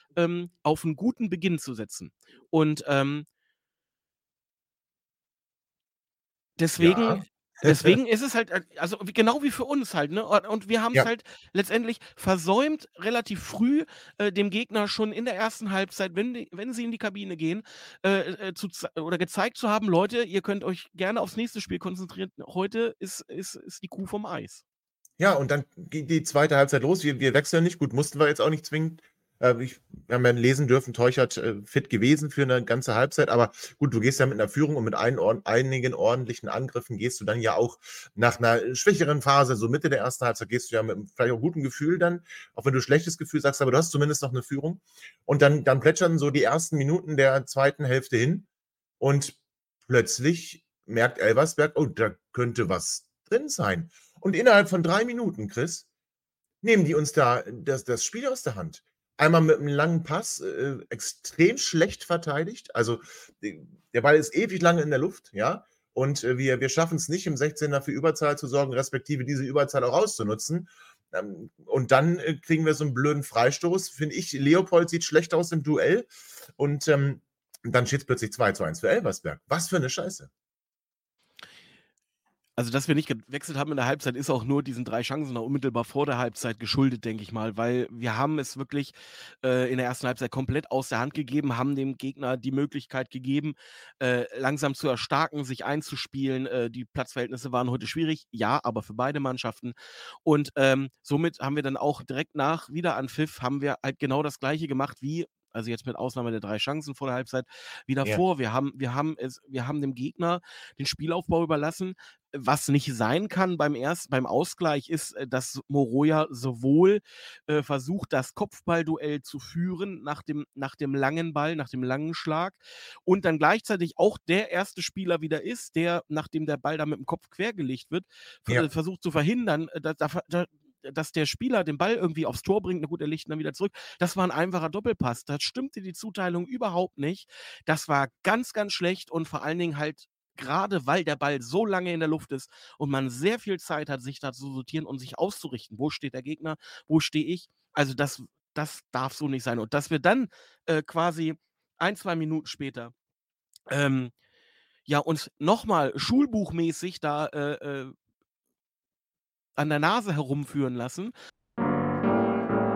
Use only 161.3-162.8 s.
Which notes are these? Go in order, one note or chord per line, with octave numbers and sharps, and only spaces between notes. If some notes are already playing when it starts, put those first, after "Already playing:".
G1 G2 F#3 A#3
A1 A2 G3 A#3
A1 A2 G3 A#3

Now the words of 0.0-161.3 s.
ähm, auf einen guten Beginn zu setzen. Und ähm, deswegen ja. Deswegen ist es halt, äh, also genau wie für uns halt, ne? Und wir haben es ja. halt letztendlich versäumt, relativ früh äh, dem Gegner schon in der ersten Halbzeit, wenn, die, wenn sie in die Kabine gehen, äh, äh zu, oder gezeigt zu haben, Leute, ihr könnt euch gerne aufs nächste Spiel konzentrieren. Heute ist, ist, ist die Kuh vom Eis. Ja, und dann geht die zweite Halbzeit los. Wir, wir wechseln nicht. Gut, mussten wir jetzt auch nicht zwingend äh, ich, wir haben ja lesen dürfen, Teuchert äh, fit gewesen für eine ganze Halbzeit. Aber gut, du gehst ja mit einer Führung und mit ein, einigen ordentlichen Angriffen gehst du dann ja auch nach einer schwächeren Phase, so Mitte der ersten Halbzeit, gehst du ja mit vielleicht auch gutem Gefühl dann, auch wenn du schlechtes Gefühl sagst, aber du hast zumindest noch eine Führung. Und dann, dann plätschern so die ersten Minuten der zweiten Hälfte hin und plötzlich merkt Elversberg, oh, da könnte was drin sein. Und innerhalb von drei Minuten, Chris, nehmen die uns da das, das Spiel aus der Hand. Einmal mit einem langen Pass, äh, extrem schlecht verteidigt. Also der Ball ist ewig lange in der Luft, ja. Und äh, wir, wir schaffen es nicht, im 16er für Überzahl zu sorgen, respektive diese Überzahl auch auszunutzen. Ähm, und dann äh, kriegen wir so einen blöden Freistoß. Finde ich, Leopold sieht schlecht aus im Duell. Und ähm, dann steht es plötzlich 2 zu 1 für Elversberg. Was für eine Scheiße. Also, dass wir nicht gewechselt haben in der Halbzeit, ist auch nur diesen drei Chancen noch unmittelbar vor der Halbzeit geschuldet, denke ich mal, weil wir haben es wirklich äh, in der ersten Halbzeit komplett aus der Hand gegeben, haben dem Gegner die Möglichkeit gegeben, äh, langsam zu erstarken, sich einzuspielen. Äh, die Platzverhältnisse waren heute schwierig, ja, aber für beide Mannschaften. Und ähm, somit haben wir dann auch direkt nach Wiederanpfiff haben wir halt genau das Gleiche gemacht wie also jetzt mit Ausnahme der drei Chancen vor der Halbzeit, wieder Ja. vor. Wir haben, wir haben es, wir haben dem Gegner den Spielaufbau überlassen. Was nicht sein kann beim ersten, beim Ausgleich ist, äh, dass Moroja sowohl äh, versucht, das Kopfballduell zu führen nach dem, nach dem langen Ball, nach dem langen Schlag und dann gleichzeitig auch der erste Spieler wieder ist, der, nachdem der Ball da mit dem Kopf quergelegt wird, Ja. äh, versucht zu verhindern, äh, da, dass der Spieler den Ball irgendwie aufs Tor bringt. Na gut, er legt ihn dann wieder zurück. Das war ein einfacher Doppelpass. Da stimmte die Zuteilung überhaupt nicht. Das war ganz, ganz schlecht und vor allen Dingen halt gerade weil der Ball so lange in der Luft ist und man sehr viel Zeit hat, sich da zu sortieren und sich auszurichten. Wo steht der Gegner? Wo stehe ich? Also das, das darf so nicht sein. Und dass wir dann äh, quasi ein, zwei Minuten später ähm, ja, uns nochmal schulbuchmäßig da äh, äh, an der Nase herumführen lassen,